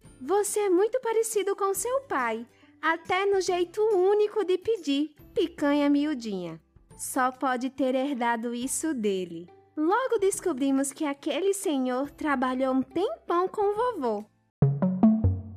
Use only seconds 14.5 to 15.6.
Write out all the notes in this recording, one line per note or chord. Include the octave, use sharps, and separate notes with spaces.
C#3
F#3
A3
F#2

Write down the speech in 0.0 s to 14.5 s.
Você é muito parecido com seu pai, até no jeito único de pedir picanha miudinha. Só pode ter herdado isso dele. Logo descobrimos que aquele senhor trabalhou um tempão com o vovô.